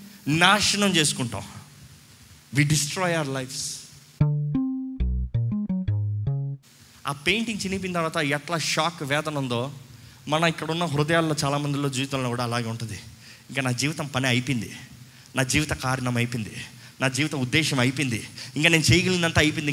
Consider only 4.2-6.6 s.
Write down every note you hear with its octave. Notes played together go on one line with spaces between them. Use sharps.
D3
C4
B1
A#2
G#3
F#3
G#2
C#3